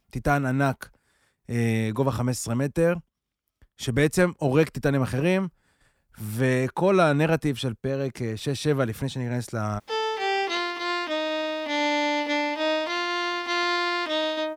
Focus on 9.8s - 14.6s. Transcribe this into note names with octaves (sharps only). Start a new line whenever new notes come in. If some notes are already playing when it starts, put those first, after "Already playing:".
A4
G4
F4
F4
D#4
D4
D4
D#4
F4
F4
D#4